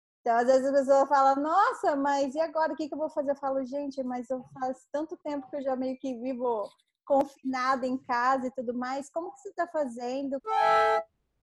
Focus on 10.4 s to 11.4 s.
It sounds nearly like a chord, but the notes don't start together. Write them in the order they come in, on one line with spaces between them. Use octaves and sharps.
A4 G5 G#5 E5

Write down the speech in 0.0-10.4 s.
Então, às vezes a pessoa fala, nossa, mas e agora o que, que eu vou fazer? Eu falo, gente, mas eu faz tanto tempo que eu já meio que vivo confinada em casa e tudo mais, como que você está fazendo?